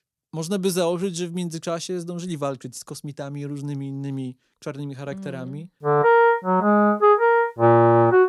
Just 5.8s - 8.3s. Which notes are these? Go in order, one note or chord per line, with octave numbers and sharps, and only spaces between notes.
D3
A#4
F#3
G#3
G#4
A#4
A#2
F#4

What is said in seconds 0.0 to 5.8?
można by założyć, że w międzyczasie zdążyli walczyć z kosmitami i różnymi innymi czarnymi charakterami.